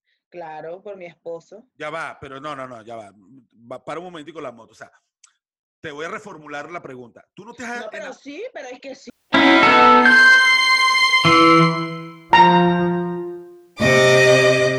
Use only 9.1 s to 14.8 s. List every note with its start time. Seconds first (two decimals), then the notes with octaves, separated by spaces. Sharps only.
9.34 C#4 D#4 E4 F#4
9.63 B3 A4
10.05 C6 G6 C7
11.25 E3
12.33 F3 A#5
13.79 C3 D#5 D6